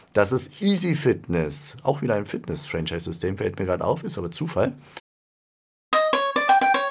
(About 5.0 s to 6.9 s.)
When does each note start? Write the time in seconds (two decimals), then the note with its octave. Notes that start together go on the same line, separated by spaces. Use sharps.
5.93 D#5
6.13 C#5
6.36 D5
6.49 G5
6.61 G5
6.74 C#5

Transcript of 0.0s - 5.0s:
Das ist Easy Fitness. Auch wieder ein Fitness-Franchise-System, fällt mir gerade auf, ist aber Zufall.